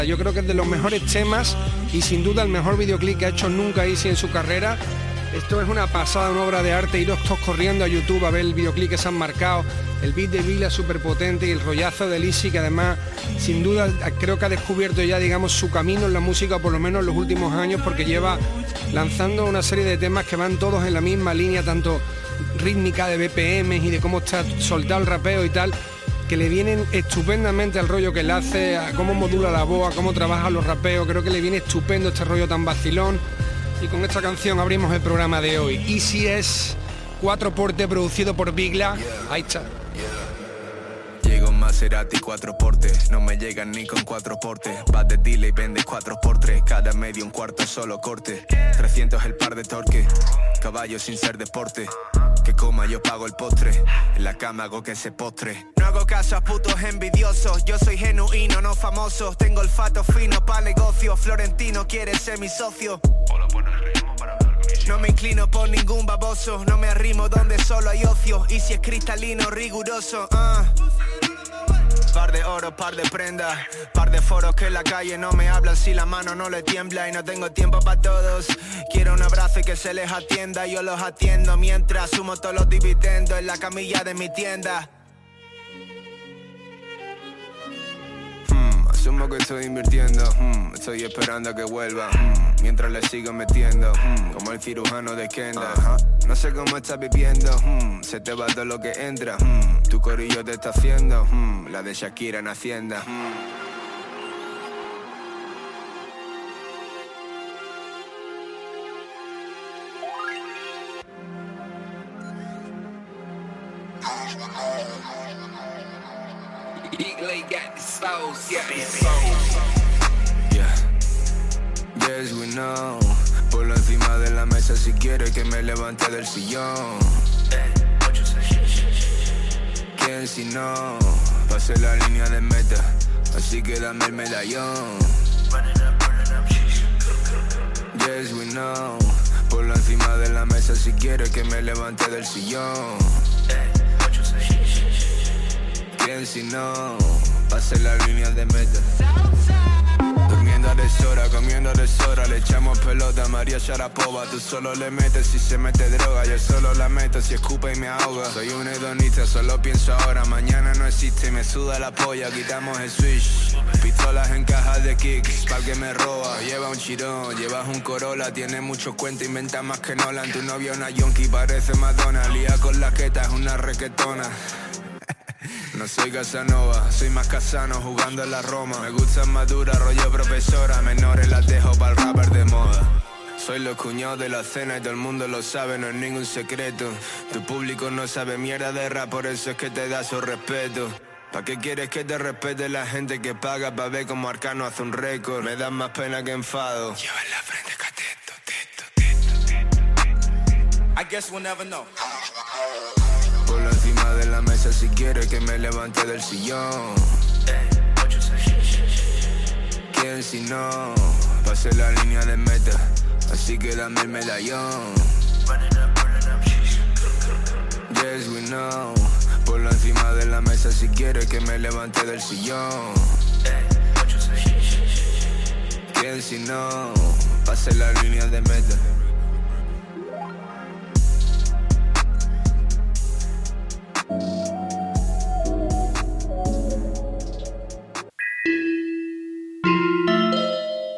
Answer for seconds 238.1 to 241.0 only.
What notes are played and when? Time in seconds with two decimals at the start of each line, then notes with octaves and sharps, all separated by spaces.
238.19 G#6 A#6 B6 D#7
238.46 E4
239.64 F3 E4 F4 D#7
240.07 A3 E5 B6 F7 G7
240.32 C5 D#5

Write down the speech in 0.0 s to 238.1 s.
yo creo que es de los mejores temas y sin duda el mejor videoclip que ha hecho nunca Easy en su carrera. Esto es una pasada, una obra de arte, iros todos corriendo a YouTube a ver el videoclip que se han marcado, el beat de Bigla súper potente y el rollazo de Lizzy que además sin duda creo que ha descubierto ya digamos su camino en la música por lo menos en los últimos años porque lleva lanzando una serie de temas que van todos en la misma línea tanto rítmica de BPM y de cómo está soltado el rapeo y tal que le vienen estupendamente al rollo que él hace, a cómo modula la voz, cómo trabaja los rapeos, creo que le viene estupendo este rollo tan vacilón y con esta canción abrimos el programa de hoy. Y si es cuatro porte producido por Bigla, ahí está. Llego Maserati cuatro portes, no me llegan ni con cuatro portes. Vas de dile y vende cuatro por tres, cada medio un cuarto solo corte. 300 el par de torque, caballo sin ser deporte. Coma yo pago el postre, en la cama hago que se postre. No hago caso a putos envidiosos, yo soy genuino, no famoso. Tengo olfato fino pa' negocio, Florentino quiere ser mi socio. No me inclino por ningún baboso, no me arrimo donde solo hay ocio. Y si es cristalino, riguroso, ah. Par de oro, par de prendas, par de foros que en la calle no me hablan si la mano no le tiembla y no tengo tiempo para todos. Quiero un abrazo y que se les atienda, yo los atiendo mientras sumo todos los dividendos en la camilla de mi tienda. Asumo que estoy invirtiendo, hmm, estoy esperando a que vuelva, hmm, mientras le sigo metiendo, hmm, como el cirujano de Kendall. No sé cómo estás viviendo, se te va todo lo que entra, tu corillo te está haciendo, la de Shakira en Hacienda. Hmm. Yeah. Yes, we know. Ponlo encima de la mesa si quiere que me levante del sillón. ¿Quién si no? Pasé la línea de meta, así que dame el medallón. Yes, we know. Ponlo encima de la mesa si quiere que me levante del sillón. ¿Quién si no? Pasé la línea de meta. Durmiendo a deshora, comiendo a deshora Le echamos pelota a María Sharapova. Tú solo le metes si se mete droga Yo solo la meto si escupe y me ahoga. Soy un hedonista, solo pienso ahora Mañana no existe y me suda la polla Quitamos el switch. Pistolas en cajas de kicks Pa'l que me roba, lleva un chirón Llevas un Corolla, tiene muchos cuentos Inventa más que Nolan. Tu novia una yonki, parece Madonna Lía con la queta, es una requetona no soy Casanova, soy más casano jugando en la Roma. Me gustan maduras, rollo profesora, menores las dejo para el rapper de moda. Soy los cuñados de la cena y todo el mundo lo sabe, no es ningún secreto. Tu público no sabe mierda de rap, por eso es que te da su respeto. ¿Pa' qué quieres que te respete la gente que paga pa' ver como Arcano hace un récord? Me dan más pena que enfado. Lleva en la frente cateto, teto, teto. I guess we'll never know. Ponlo la mesa si quieres que me levante del sillón. ¿Quién si no? pasé la línea de meta, así que dame el medallón. Yes, we know. Por encima de la mesa si quieres que me levante del sillón. ¿Quién si no? Pase la línea de meta. thank